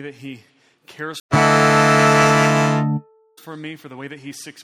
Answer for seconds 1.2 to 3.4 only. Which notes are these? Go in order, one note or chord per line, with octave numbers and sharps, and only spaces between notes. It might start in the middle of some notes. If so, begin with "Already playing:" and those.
D3 E3 A3 E4 F4 A4 D#5 F#5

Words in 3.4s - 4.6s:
for me, for the way that He sticks